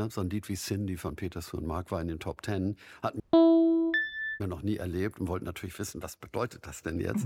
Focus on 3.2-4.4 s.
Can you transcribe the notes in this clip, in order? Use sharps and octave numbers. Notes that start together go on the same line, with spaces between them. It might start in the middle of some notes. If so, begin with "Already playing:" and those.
E4
A6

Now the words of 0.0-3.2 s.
Ne? So ein Lied wie Cindy von Peters und Mark war in den Top Ten, hatten